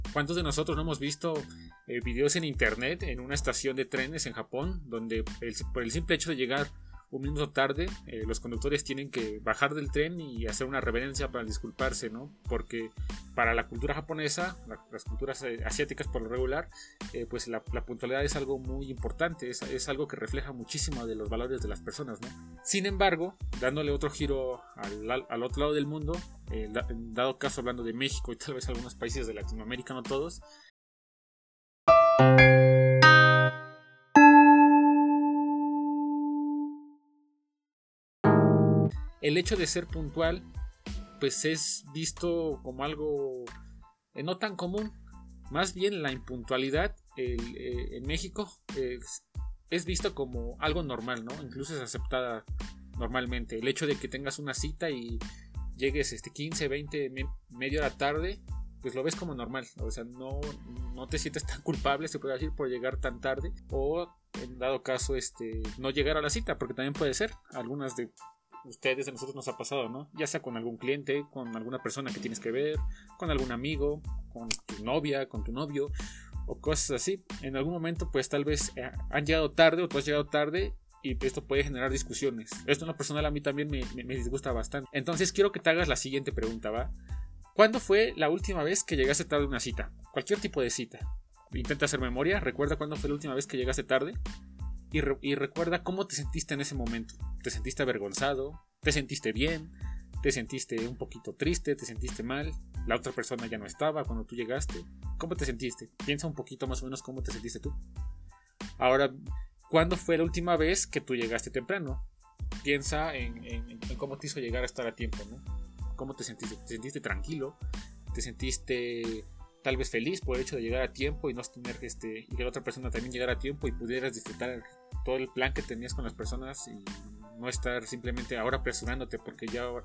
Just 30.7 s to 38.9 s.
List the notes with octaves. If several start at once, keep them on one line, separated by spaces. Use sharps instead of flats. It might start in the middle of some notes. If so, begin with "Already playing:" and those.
E5 D6
C3
G#6 C7 D7
D#4
D4 A5
A2 D#3 G#3 G4